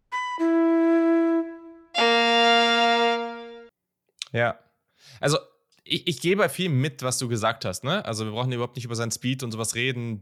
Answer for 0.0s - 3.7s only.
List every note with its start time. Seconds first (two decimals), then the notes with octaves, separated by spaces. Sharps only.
0.12 B5
0.39 E4
1.95 A#3 F5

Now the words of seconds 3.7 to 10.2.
Ja. Also, ich, ich gehe bei viel mit, was du gesagt hast, ne? Also, wir brauchen überhaupt nicht über seinen Speed und sowas reden.